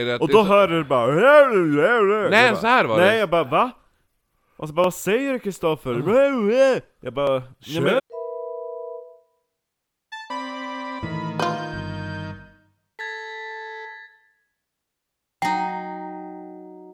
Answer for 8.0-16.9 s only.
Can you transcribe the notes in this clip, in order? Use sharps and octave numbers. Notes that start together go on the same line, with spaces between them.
A#4 B4 E5 B5
A5
C4 D5 B5
A2 D#3 E3 A3
F4 B4 G6
G1
A4 G#6 A6 B6
F#3 D#4 G5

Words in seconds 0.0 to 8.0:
det att... Och då så- hör du bara Nej, bara, så här var det. Nej, jag bara va? Och så bara vad säger du Kristoffer? Jag bara, nej, men